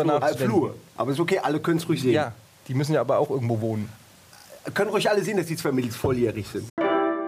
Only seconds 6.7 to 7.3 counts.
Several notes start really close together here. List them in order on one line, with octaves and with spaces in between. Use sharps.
E4 D5 G4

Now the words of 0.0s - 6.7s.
drüber nachzudenken. Flur. Aber ist okay, alle können es ruhig sehen. Ja, die müssen ja aber auch irgendwo wohnen. Können ruhig alle sehen, dass die zwei Mädels volljährig sind.